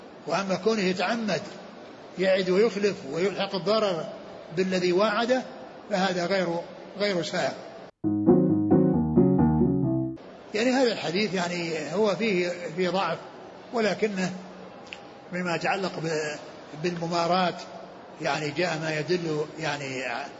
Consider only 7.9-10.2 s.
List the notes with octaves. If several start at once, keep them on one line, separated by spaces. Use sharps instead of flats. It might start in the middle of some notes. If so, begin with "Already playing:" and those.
G#2
D#3 F#3 C4 F#4
G#2
D#3 F#3 C4 F#4
D#2
C#3 F#3
D#2
C#3 F#3
C2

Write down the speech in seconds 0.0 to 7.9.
وأما كونه يتعمد يعد ويخلف ويلحق الضرر بالذي وعده فهذا غير غير سائغ